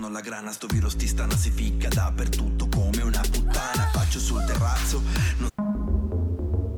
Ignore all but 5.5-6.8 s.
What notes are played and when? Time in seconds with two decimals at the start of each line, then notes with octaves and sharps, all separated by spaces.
5.59 G#3
5.75 A1
5.88 D#2
6.12 F2
6.39 D2
6.54 F#2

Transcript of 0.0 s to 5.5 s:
non la grana, sto virus ti stana si ficca dappertutto come una puttana Faccio sul terrazzo, non